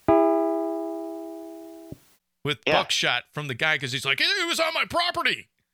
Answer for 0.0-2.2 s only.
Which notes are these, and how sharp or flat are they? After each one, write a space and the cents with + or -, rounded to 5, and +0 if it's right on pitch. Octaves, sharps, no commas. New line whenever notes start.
E4 +0 G#4 -45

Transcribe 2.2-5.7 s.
with Yeah. buckshot from the guy because he's like, it was on my property.